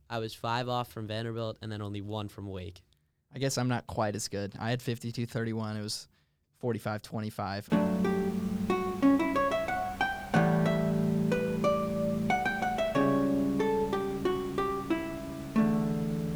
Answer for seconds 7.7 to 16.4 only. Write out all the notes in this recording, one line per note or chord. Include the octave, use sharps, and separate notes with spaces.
G2 F#3 A3 D4
G4
F#4
C#4
E4
C#5
E5
F#5
G5
A2 E3 G3 F#5
E5
B4
D5
F#5
G5
F#5
E5
C#2 C#3 G3 C#5
A4
G4
F#4
G4
E4
E2 D3 A3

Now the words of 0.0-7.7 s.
I was five off from Vanderbilt and then only one from Wake. I guess I'm not quite as good. I had 52-31. It was 45-25.